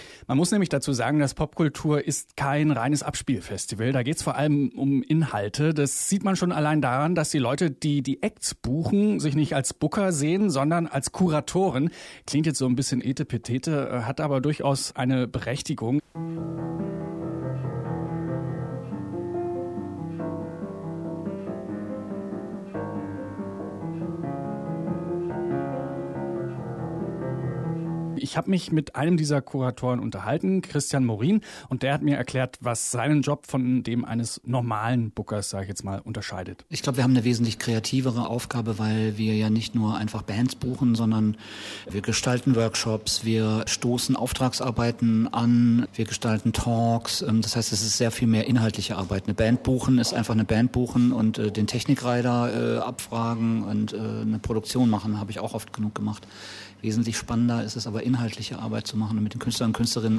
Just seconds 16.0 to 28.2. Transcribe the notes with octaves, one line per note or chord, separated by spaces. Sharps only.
E3
F1
E2
G3
E3
F1
C3
E1
E2
E3
C3
E1
C4
G2
F3
F4
C4
G2
E3
G1
G2
G3
E3
G1
G3
A#1
G#2
C4
G3
A#1
G3
G#1
G2
C4
G3
G#1
E3
F2
C#3
G#3
E3
F2
F3
C#2
C#3
C4
F3
C#2
C3
E1
E2
G3
C3
E1
E3
E2